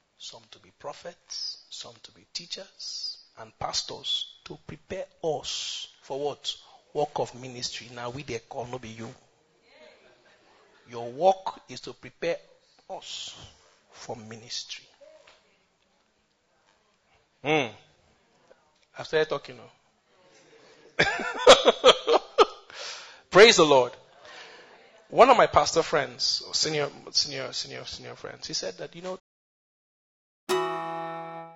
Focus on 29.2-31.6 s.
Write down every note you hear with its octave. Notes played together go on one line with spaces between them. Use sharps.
E3 F#4 B5 D#6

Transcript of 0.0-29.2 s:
some to be prophets, some to be teachers, and pastors to prepare us for what? Work of ministry. Now we there call, no be you. Your work is to prepare us for ministry. Hmm. I've started talking now. Praise the Lord. One of my pastor friends, senior, senior, senior, senior friends, he said that, you know,